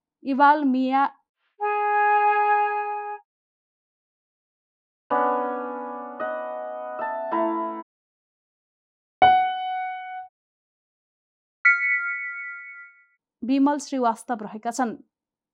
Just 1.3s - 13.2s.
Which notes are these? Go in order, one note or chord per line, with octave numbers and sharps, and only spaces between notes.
G#4 G#5 A#5
B3 C#4 D4
D#5 F#5
E5 A5
A3 E4 F5 A#5
F#5
F6 B6 C#7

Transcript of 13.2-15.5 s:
विमल श्रीवास्तव रहेका छन्।